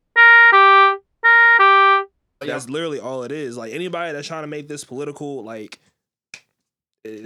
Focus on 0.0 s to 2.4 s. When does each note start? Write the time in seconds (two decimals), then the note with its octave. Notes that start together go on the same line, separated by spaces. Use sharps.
0.17 A#4
0.53 G4
1.24 A#4
1.59 G4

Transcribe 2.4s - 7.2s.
yeah. that's literally all it is. Like anybody that's trying to make this political, like it-